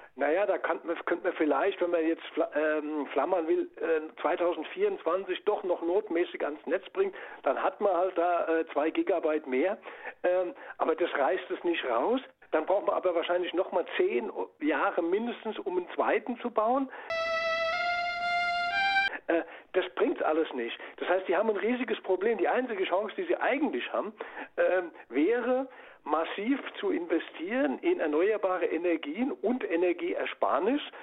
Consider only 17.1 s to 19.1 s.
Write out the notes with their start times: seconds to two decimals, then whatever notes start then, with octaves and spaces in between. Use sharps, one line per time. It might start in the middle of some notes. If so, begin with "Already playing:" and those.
Already playing: E5
17.73 F5
18.23 F5
18.73 G5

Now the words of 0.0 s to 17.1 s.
naja, da man, könnte man vielleicht, wenn man jetzt ähm, flammern will, äh, 2024 doch noch notmäßig ans Netz bringt, dann hat man halt da äh, zwei Gigabyte mehr. Ähm, aber das reißt es nicht raus. Dann braucht man aber wahrscheinlich nochmal zehn Jahre mindestens, um einen zweiten zu bauen.